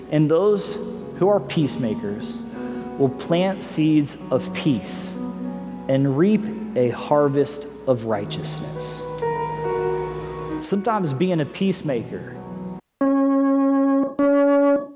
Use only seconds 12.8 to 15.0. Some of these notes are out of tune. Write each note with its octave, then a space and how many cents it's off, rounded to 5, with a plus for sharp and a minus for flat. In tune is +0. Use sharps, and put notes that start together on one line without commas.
C#4 -20
C#4 +35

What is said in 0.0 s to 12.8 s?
"And those who are peacemakers will plant seeds of peace and reap a harvest of righteousness. Sometimes being a peacemaker